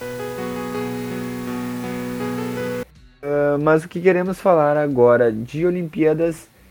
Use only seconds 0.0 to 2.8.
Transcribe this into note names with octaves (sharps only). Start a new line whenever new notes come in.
B2 B4
G#4
F#3 B3 F#4
G#4
B2 G#4
F#3 B3
B2
F#3 B3
B2 G#4
A4
F#3 B3 B4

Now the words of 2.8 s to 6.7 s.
Uh, mas o que queremos falar agora de Olimpíadas